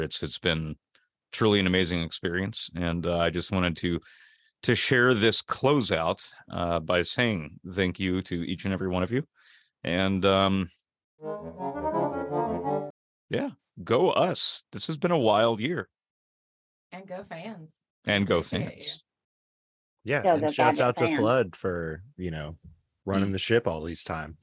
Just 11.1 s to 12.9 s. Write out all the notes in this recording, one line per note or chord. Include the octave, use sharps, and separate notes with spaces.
D#3 G#3
E2
C#3 F#3
D#2 D4
D#4
C#3 F3 G#3 E4
D4
F2 C#4
D3 F3
A#3
F2 A3
D3 G3 C#4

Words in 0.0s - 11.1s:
It's it's been truly an amazing experience, and uh, I just wanted to to share this closeout uh, by saying thank you to each and every one of you, and um,